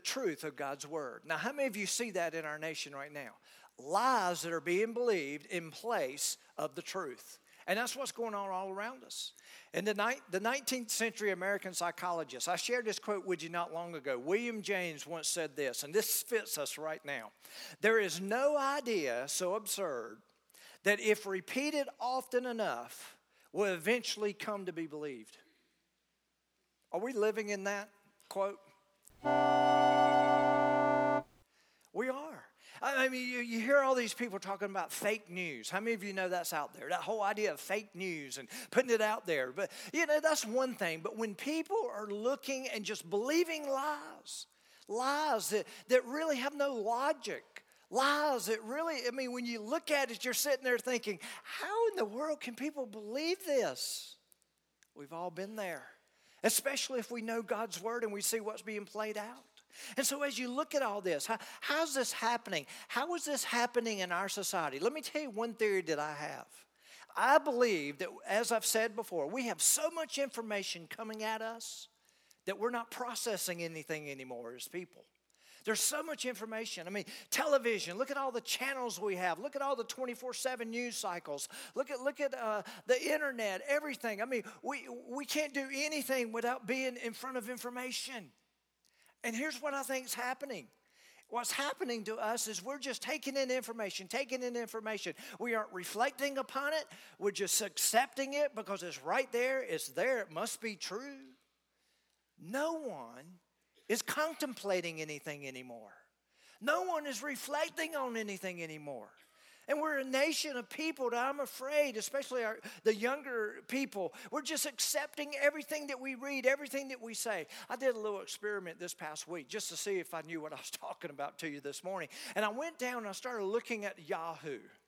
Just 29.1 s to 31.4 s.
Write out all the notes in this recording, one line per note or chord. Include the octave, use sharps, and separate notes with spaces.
C3 D4 F#5